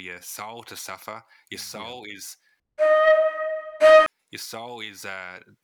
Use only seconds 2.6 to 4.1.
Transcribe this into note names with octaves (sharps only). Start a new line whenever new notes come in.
D#5
D#5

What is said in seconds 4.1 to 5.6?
your soul is uh,